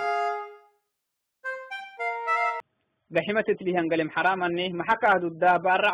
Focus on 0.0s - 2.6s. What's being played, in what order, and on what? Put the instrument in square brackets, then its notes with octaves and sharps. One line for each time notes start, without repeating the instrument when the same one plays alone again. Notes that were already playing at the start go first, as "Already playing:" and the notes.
Already playing: [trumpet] G#4 [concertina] F5
[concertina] C5
G5
[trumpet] A#4 [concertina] F5
[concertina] E5
F5
E5